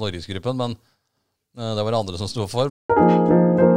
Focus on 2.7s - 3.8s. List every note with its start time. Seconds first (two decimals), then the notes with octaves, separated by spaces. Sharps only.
2.89 A#4
2.96 F3 A#3 D#4 G#4
3.28 F3 A#3 D#4
3.58 F3 A#3 C5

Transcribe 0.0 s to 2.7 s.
Norgesgruppen, men eh, det var det andre som sto for.